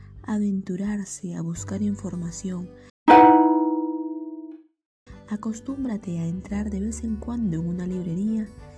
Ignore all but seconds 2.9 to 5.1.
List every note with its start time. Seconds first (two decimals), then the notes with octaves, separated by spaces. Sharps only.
3.08 D#4 E4 B4 F#5